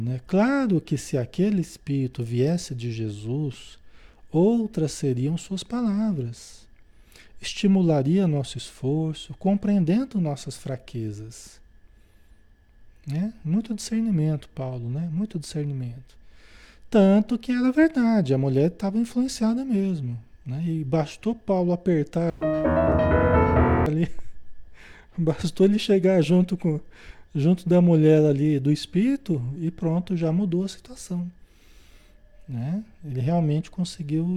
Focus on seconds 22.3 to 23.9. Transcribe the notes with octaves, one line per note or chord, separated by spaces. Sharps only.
D#3 D#5
E2 C#5
E5
F#1 D#5
D#5
F#1 B4
B4
E1 A4
E1